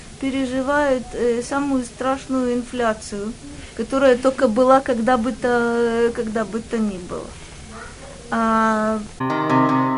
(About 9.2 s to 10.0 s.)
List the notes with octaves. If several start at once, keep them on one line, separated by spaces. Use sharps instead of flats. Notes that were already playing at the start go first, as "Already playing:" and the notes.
Already playing: C3
D#3
C3
C3